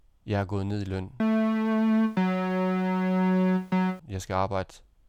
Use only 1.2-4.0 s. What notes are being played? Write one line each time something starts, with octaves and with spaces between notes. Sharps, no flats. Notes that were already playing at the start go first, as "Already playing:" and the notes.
Already playing: A3
F#3
F#3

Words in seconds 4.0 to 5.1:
Jeg skal arbejde